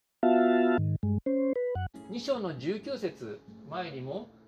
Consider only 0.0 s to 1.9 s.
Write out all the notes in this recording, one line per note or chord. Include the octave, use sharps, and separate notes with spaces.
B3 F4 F#4 E5 F5 A5
G#2 D#3
G2 G#3
C#4 C5
B4
F#2 F#5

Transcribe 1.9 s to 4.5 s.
2章の19節前にも